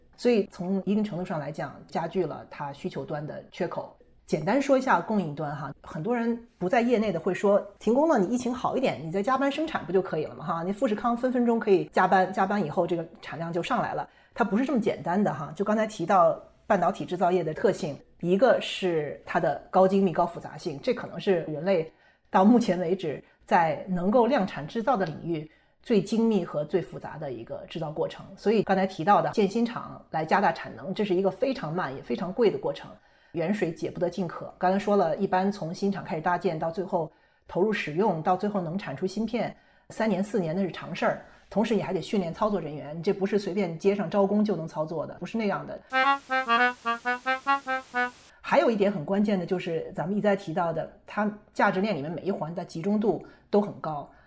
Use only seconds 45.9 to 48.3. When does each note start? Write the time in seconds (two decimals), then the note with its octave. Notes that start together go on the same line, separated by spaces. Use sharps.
45.93 C4
46.04 C#4
46.31 C4
46.49 A#3
46.59 B3
46.86 A#3
47.06 B3
47.27 C4
47.47 C#4
47.68 C4
47.95 B3